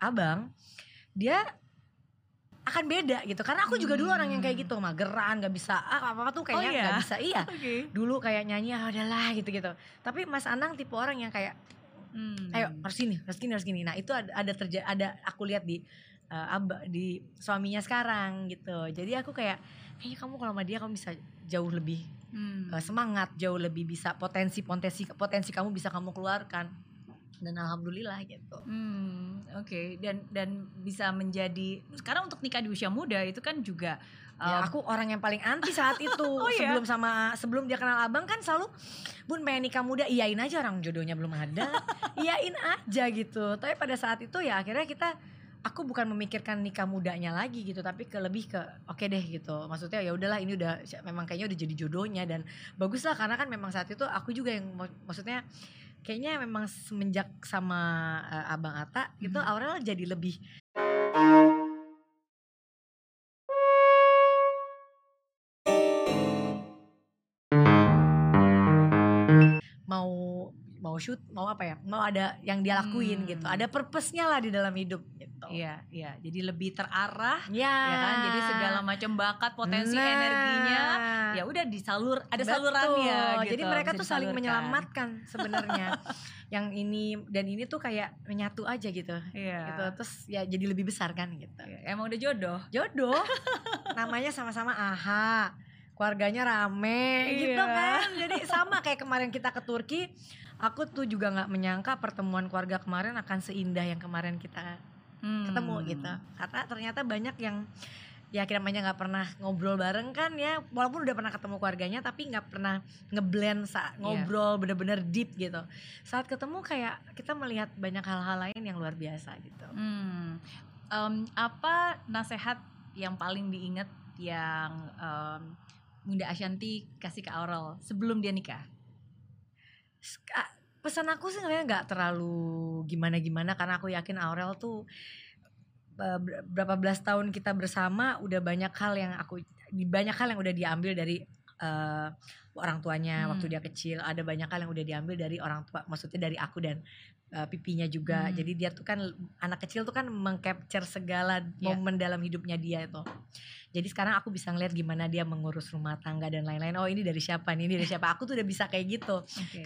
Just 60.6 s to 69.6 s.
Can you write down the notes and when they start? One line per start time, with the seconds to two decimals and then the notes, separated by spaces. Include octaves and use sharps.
60.76 C#3 F#3 G#3
61.14 D#3 D#4 A#4
63.50 C#5
65.66 D4 D#4 G4 A4
66.06 G#2 D3 E3 C4
67.52 D3
67.65 G#2
67.86 D#2
68.34 G2
68.67 D#3
68.92 G#2
69.28 D#3
69.41 E7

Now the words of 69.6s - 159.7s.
mau mau shoot mau apa ya mau ada yang dia lakuin Hmm. gitu ada purpose-nya lah di dalam hidup gitu Iya, iya. Jadi lebih terarah ya, ya kan. Jadi segala macam bakat, potensi Nah. energinya ya udah disalur ada Betul. salurannya gitu. Jadi mereka bisa tuh saling menyelamatkan sebenarnya. yang ini dan ini tuh kayak menyatu aja gitu. Iya. Gitu. Terus ya jadi lebih besar kan gitu. Iya, Emang udah jodoh. Jodoh. namanya sama-sama aha. Keluarganya rame Iya. gitu kan. Jadi sama kayak kemarin kita ke Turki, aku tuh juga nggak menyangka pertemuan keluarga kemarin akan seindah yang kemarin kita Hmm. ketemu gitu karena ternyata banyak yang ya kira namanya nggak pernah ngobrol bareng kan ya walaupun udah pernah ketemu keluarganya tapi nggak pernah ngeblend saat Iya. ngobrol bener-bener deep gitu saat ketemu kayak kita melihat banyak hal-hal lain yang luar biasa gitu Hmm. Em, apa nasihat yang paling diingat yang em, Bunda Ashanti kasih ke Aurel sebelum dia nikah? Ah, pesan aku sih sebenarnya nggak terlalu gimana-gimana karena aku yakin Aurel tuh ber- berapa belas tahun kita bersama udah banyak hal yang aku banyak hal yang udah diambil dari eh, orang tuanya Hmm. waktu dia kecil ada banyak hal yang udah diambil dari orang tua maksudnya dari aku dan eh, pipinya juga Hmm. jadi dia tuh kan anak kecil tuh kan mengcapture segala Iya. momen dalam hidupnya dia itu jadi sekarang aku bisa ngeliat gimana dia mengurus rumah tangga dan lain-lain oh ini dari siapa nih ini dari siapa aku tuh udah bisa kayak gitu Oke.